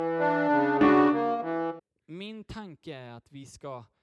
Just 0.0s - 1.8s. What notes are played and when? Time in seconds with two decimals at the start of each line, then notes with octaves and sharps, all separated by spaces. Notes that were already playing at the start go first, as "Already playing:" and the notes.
Already playing: E3
0.19 D4
0.50 C#3
0.81 D4 F#4
1.12 A#3
1.42 E3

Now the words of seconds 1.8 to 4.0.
min tanke är att vi ska